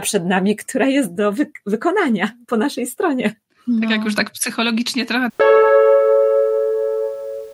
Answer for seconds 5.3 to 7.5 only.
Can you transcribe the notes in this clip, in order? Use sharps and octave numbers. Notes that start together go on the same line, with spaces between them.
A4 C#5